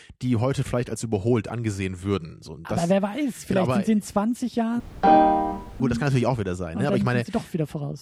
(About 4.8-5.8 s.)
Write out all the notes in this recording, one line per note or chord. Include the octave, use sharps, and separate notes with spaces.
G3 A#3 D#4